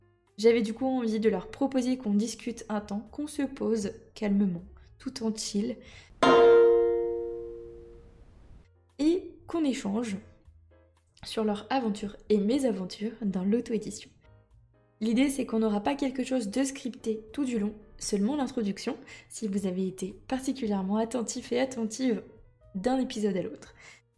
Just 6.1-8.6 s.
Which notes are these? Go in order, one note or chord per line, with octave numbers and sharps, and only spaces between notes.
F4 A#4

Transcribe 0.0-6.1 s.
J'avais du coup envie de leur proposer qu'on discute un temps, qu'on se pose calmement, tout en chill,